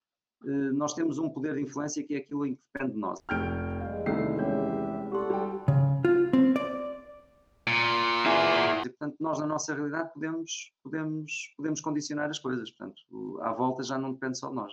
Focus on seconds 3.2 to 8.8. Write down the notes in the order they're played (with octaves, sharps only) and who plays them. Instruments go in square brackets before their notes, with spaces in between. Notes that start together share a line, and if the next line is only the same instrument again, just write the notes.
[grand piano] F1 F6 [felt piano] G5 G6 D7
[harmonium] E2 G3 G#3 [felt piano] F5
[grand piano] C2 A3 C7 [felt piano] D#3 [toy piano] C#4 E6
[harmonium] E2 G4 E5 [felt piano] G#3 B3 C#4 [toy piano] F#4 C#5
[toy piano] G4 C6 [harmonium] A4 D5 F#5
[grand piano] G3 G5
[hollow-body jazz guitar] C#3
F4
C4
D5
[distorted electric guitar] A#2
[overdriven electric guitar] E4 G#4